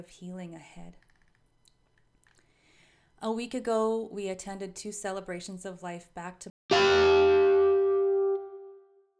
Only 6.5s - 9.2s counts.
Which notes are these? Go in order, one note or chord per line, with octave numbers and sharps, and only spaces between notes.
G4 F5